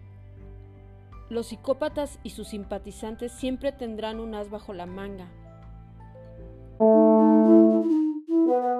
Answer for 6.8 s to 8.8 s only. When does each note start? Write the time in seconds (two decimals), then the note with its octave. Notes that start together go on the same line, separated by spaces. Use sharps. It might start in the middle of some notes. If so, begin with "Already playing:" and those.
Already playing: A3
6.93 D#4
7.18 D#4
7.44 E4
7.70 E4
7.81 E4
7.89 D#4
8.28 E4
8.47 B3 B4
8.62 B4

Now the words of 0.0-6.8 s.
los psicópatas y sus simpatizantes siempre tendrán un as bajo la manga.